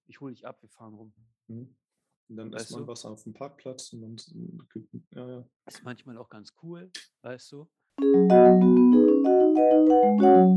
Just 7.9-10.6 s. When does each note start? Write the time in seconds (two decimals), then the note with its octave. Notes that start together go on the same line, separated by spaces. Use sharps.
7.98 C#4 G#4
8.14 F#3
8.30 B3 F#4 D#5 F#5
8.45 F#3
8.61 B3 F#4
8.77 B3
8.92 D#4 G#4 B4
9.08 C#4
9.24 F#4 D#5 F#5
9.40 D#4
9.55 B4 D#5 F#5
9.71 D#4
9.87 B4 F#5
10.03 G#3
10.18 C#4 F#4 C#5 F#5
10.35 F#3